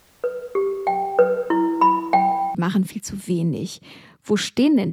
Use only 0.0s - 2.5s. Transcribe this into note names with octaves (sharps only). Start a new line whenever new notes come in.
B4
G4
G5
B4
E4
B5
G5